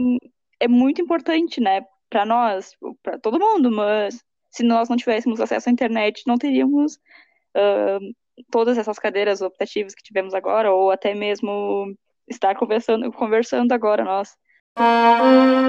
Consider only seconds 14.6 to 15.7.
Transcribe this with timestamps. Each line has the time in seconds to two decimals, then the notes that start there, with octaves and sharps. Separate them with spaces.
14.78 A#3
15.21 C4